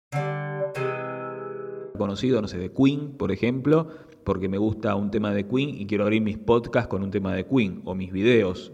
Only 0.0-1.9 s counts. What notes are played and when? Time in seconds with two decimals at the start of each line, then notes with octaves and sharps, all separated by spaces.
0.12 D3 G3
0.75 C3 E3 G#3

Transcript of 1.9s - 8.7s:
conocido, no sé, de Queen, por ejemplo, porque me gusta un tema de Queen y quiero abrir mis podcasts con un tema de Queen, o mis videos.